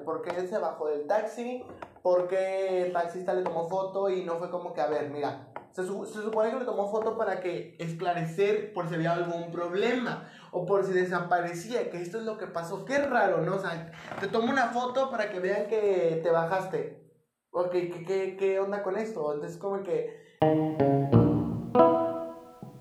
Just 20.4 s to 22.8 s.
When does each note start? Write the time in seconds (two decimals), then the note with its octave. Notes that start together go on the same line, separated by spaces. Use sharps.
20.42 D#3
20.80 C#3
21.12 A#1 D#2 A#2
21.75 B3 E4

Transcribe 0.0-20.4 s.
¿por qué se bajó del taxi? ¿Por qué el taxista le tomó foto y no fue como que, a ver, mira, se, supone que le tomó foto para que esclarecer por si había algún problema o por si desaparecía, que esto es lo que pasó. Qué raro, ¿no? O sea, te tomo una foto para que vean que te bajaste ok, ¿qué, qué, qué onda con esto? Entonces como que